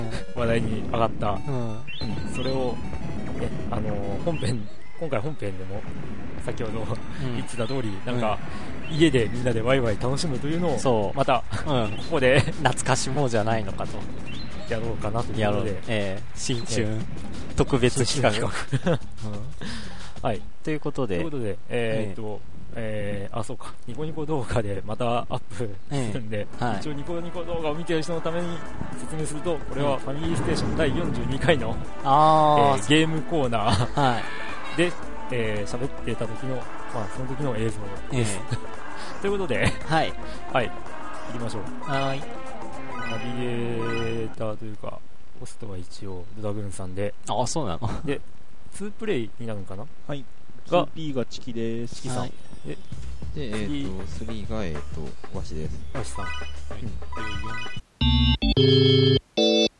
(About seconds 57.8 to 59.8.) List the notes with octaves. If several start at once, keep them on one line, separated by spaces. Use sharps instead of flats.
C#2 C3 A#3 B3 A5
G1 A3 C#4
A2 C#3 C4 G4 G#4
A3 E4 A4 B4 D5 F#5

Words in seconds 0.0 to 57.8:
話題に上がった、それを、ね、あのー本編、今回本編でも、先ほど言ってた通り、なんか、家でみんなでワイワイ楽しむというのを、そう。また、うん。ここで懐かしもうじゃないのかと。やろうかなというやろう。ことでええ。新春。特別企画。うん。はい。ということで。というこ、とで、えーっと、えー、あ、そうか、ニコニコ動画でまたアップするんで、はい。一応ニコニコ動画を見てる人のために 説明すると、これはファミリーステーション第42回の、あえーゲームコーナーあ、はい。で、えー喋ってた時の、まあ、その時の映像えということで、えはい。はい、行きましょう。はーい。ナビゲーターというか、ホストは一応ドラグーンさんで、あ、そうなの。2プレイになるのかな？はい が 2P がチキですチキさん、はい で、えっ、と、3が、えっ、と、わしです。マシさん、はい。で、4 位